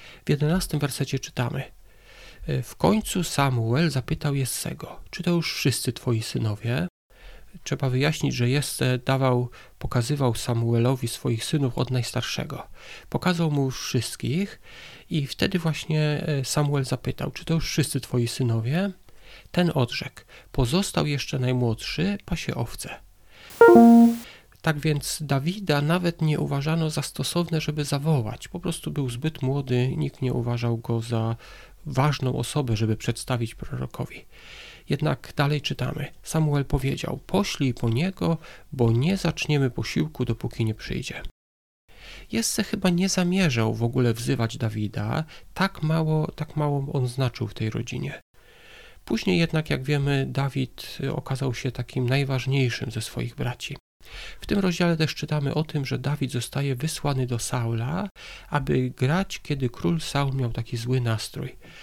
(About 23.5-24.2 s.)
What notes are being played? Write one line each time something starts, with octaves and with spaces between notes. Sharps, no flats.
A#4
F4
A#3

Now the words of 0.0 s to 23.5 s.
W 11 wersecie czytamy– w końcu Samuel zapytał Jessego, czy to już wszyscy twoi synowie? Trzeba wyjaśnić, że Jesse dawał, pokazywał Samuelowi swoich synów od najstarszego. Pokazał mu już wszystkich i wtedy właśnie e, Samuel zapytał, czy to już wszyscy twoi synowie? Ten odrzekł, pozostał jeszcze najmłodszy, pasie owce.